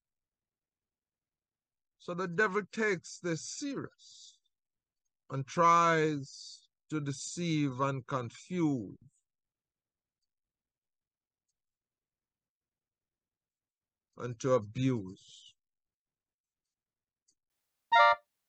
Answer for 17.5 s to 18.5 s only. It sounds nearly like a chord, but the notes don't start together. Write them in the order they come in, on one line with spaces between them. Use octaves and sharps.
A#5 F5 D5